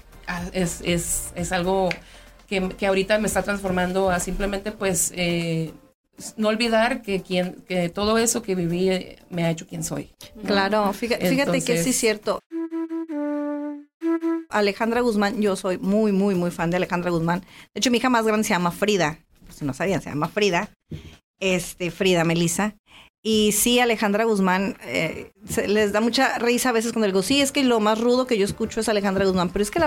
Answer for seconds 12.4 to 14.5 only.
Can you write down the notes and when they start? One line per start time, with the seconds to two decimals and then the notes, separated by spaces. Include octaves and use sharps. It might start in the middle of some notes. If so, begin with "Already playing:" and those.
12.52 E4
12.71 E4
12.89 E4
13.08 E4
13.12 D4
14.02 E4
14.22 E4